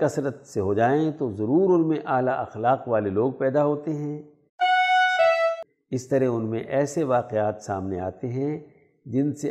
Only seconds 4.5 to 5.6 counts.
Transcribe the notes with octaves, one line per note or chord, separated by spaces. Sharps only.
F#5
E5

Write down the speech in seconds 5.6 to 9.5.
اس طرح ان میں ایسے واقعات سامنے آتے ہیں جن سے